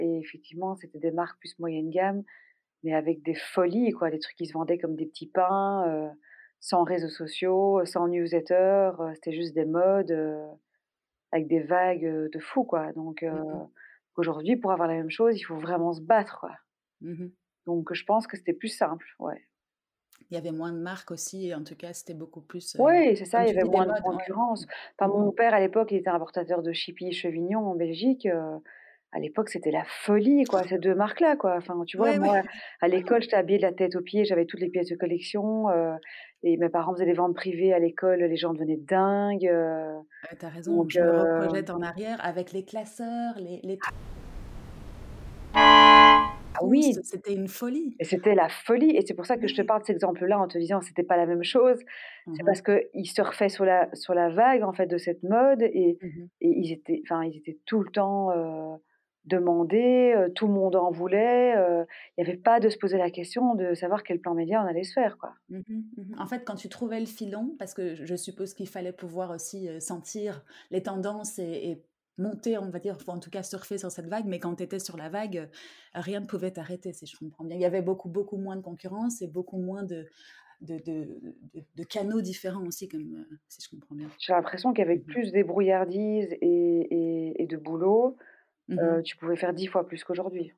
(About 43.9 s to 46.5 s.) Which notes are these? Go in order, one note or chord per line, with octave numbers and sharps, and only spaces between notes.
A3 D4 G#5 B5 C6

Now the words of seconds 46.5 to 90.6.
trousses, oui. c'était une folie. Et c'était la folie, et c'est pour ça que je te parle de cet exemple-là en te disant c'était pas la même chose. C'est mmh parce qu'ils surfaient sur la, sur la vague, en fait, de cette mode, et, mmh et ils, étaient, ils étaient tout le temps demander, tout le monde en voulait. Il n'y avait pas de se poser la question de savoir quel plan média on allait se faire. Quoi. Mmh mmh en fait, quand tu trouvais le filon, parce que je suppose qu'il fallait pouvoir aussi sentir les tendances et, monter, on va dire, en tout cas surfer sur cette vague, mais quand tu étais sur la vague, rien ne pouvait t'arrêter, si je comprends bien. Il y avait beaucoup, beaucoup moins de concurrence et beaucoup moins de, de, de, canaux différents aussi, comme, si je comprends bien. J'ai l'impression qu'il y avait mmh plus débrouillardise et, et, et de boulot Mmh tu pouvais faire dix fois plus qu'aujourd'hui.